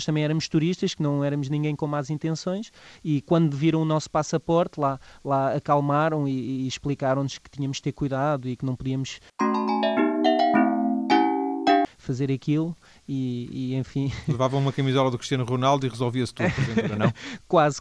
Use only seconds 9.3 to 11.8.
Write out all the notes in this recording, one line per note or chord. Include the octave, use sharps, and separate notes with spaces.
A3 C#4 F#4 A#5 C6
A5 B5
G#5 A#5
D5 E5
B3 D#4 G4
E5 F#5
F5 G5
A3 C4 E4
C#4 E4 G4 F#5 G#5
D4 G4 F5 G5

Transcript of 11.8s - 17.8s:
fazer aquilo, e, e enfim... Levavam uma camisola do Cristiano Ronaldo e resolvia-se tudo, porventura, não? quase,